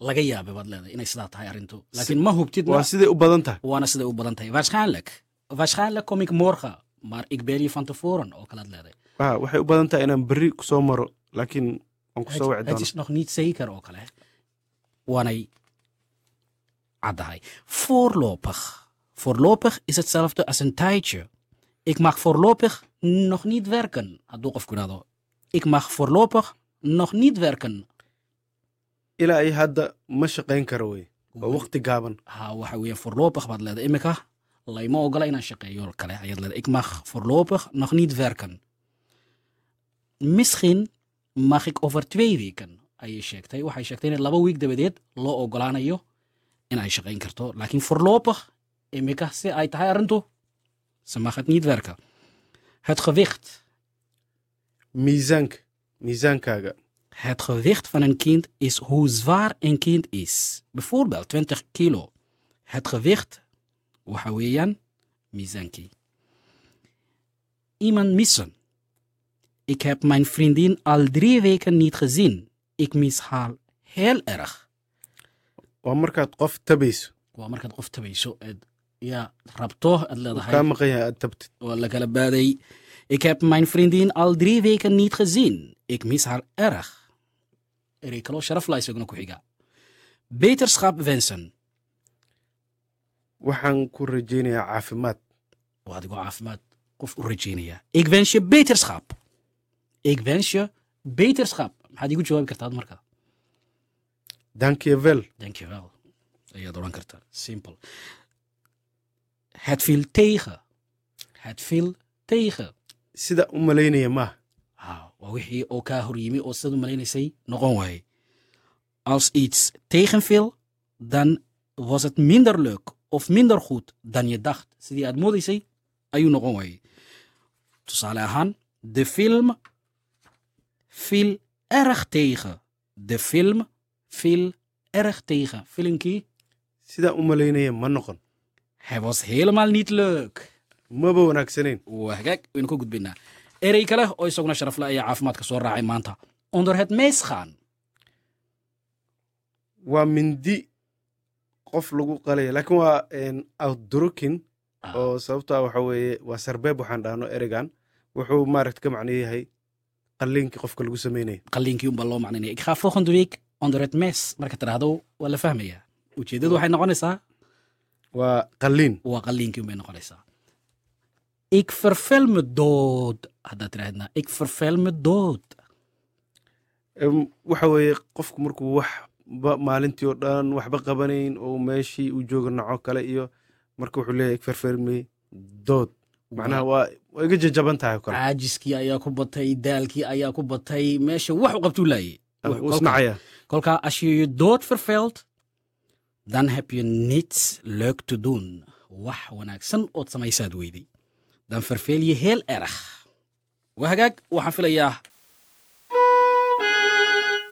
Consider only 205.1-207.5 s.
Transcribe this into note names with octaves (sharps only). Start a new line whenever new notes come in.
B4
G#4 F#6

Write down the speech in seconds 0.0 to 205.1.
Laga yaabay baad leedahay inay sidaa tahay arrintu. Laakiin ma hubtid waa siday u badan tahay. Waana siday u badan tahay. Waarschijnlijk kom ik morgen maar ik bel je van tevoren oo kalaad leedahay. Ah, waxay u badan tahay inaan berri ku soo maro laakiin aan ku soo wici doono nog oo kale waanay caddahay. Voorlopig. Voorlopig is hetzelfde een tijdje. Ik mag voorlopig nog niet werken. Hadduu qofku idhahdo ik mag voorlopig nog niet werken ilaa ay hadda ma shaqayn karo wey waa waqti gaaban. Ha waxa weeye voorlopig baad leedahay. Imika layma ogola inaan shaqeeyo kale. Ayaad leedahay ik mag voorlopig nog niet werken misschien mag ik over twee weken ayay sheegtay. Waxay sheegtay in laba wiig dabadeed loo ogolaanayo in ay shaqayn karto. Laakiin voorlopig imika si ay tahay arrintu ze mag het niet werken Het gewicht. miisaanka miisaankaaga Het gewicht van een kind is hoe zwaar een kind is. Bijvoorbeeld 20 kilo. Het gewicht, waxa weeyaan, miisaankii. Iemand missen. Ik heb mijn vriendin al drie weken niet gezien. Ik mis haar heel erg. ja ik heb mijn vriendin al drie weken niet gezien ik mis haar erg erey kaloo sharaf laa isaguna ku xiga. Beterskap venson waxaan ku rajaynayaa caafimaad. Waa adigoo caafimaad qof u rajaynayaa. Egvenshe beterskap egvenshe beterskap maxaad iigu jawaabi kartaad ad markaa? Dankievel dankievel ayaad odhan kartaa. Simple. Hadfield teiga hadfield teiga sida u malaynaya maaha waa wixii oo kaa hor yimi oo sidaad u malaynaysay noqon waaye als iets tegenviel dan was het minder leuk of minder goed dan je dacht. Sidii aad moodaysay ayuu noqon waaye tusaale ahaan de film viel erg tegen. De film viel erg tegen. Filmkii sidaa u malaynaya ma noqon hij was helemaal niet leuk. Maba wanaagsanayn waa hagaag waynu ka gudbaynaa erey kale oo isaguna sharafle ayaa caafimaadka soo raacay maanta. Onder het mees gaan waa mindi qof lagu qalaya laakiin waa outdrukin oo sababtaa waxa weeye waa sarbeeb waxaan dhahno ereygan wuxuu maaragta ka macno yahay qalliinkii qofka lagu sameynaya. Qalliinkii unbaa loo macnaynaya ik ga volgende week onder het mes marka tiraahdo waa la fahmayaa. Ujeeddadu waxay noqonaysaa? Waa qalliin waa qalliinkii unbay noqonaysaa. Ik dood haddaad tirahdna ik vervel me dood Em, waxa weeye qofku markuu waxba maalintii oo dhan waxba qabanayn oo meeshii uu jooga naco kale iyo marka wuxuu leeyahay ferfermi dood macnaha waa waa iga jajaban tahay oo kale caajiskii ayaa ku batay daalkii ayaa ku batay meesha wax u qabtuu laayay wuu isnacaya Kolka, als je je dood verveelt, dan heb je niets leuk te doen. Wax wanaagsan ood samaysaad weyday. Dan verveel je heel erg. Waa hagaag waxaan filayaa